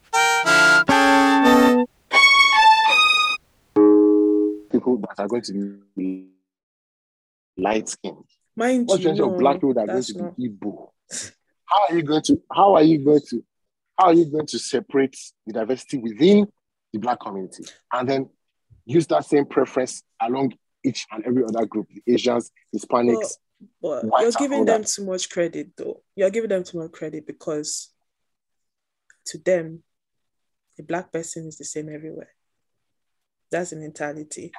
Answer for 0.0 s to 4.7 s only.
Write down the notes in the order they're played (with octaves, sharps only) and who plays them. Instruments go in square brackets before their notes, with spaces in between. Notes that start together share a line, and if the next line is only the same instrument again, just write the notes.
[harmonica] A#4 [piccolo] G5
[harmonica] D3 F3 E4 [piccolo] F6
[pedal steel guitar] C#4 C#5 G5 [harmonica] G#4 A4 [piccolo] A5
[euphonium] B3 [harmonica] A4 D#5
[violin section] C#6
A5
D#6
[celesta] D#4 G#4